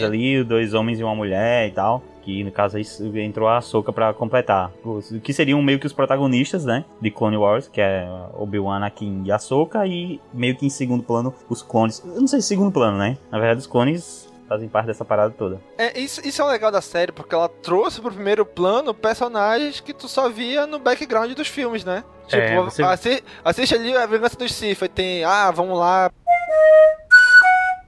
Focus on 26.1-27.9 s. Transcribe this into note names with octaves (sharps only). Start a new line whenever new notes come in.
F5
D#5
F#6
F#5